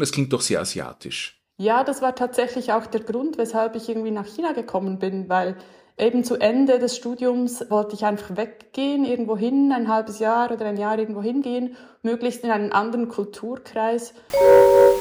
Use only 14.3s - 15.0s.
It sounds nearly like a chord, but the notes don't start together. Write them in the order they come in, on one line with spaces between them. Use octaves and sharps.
C#5 A#5 G4 B4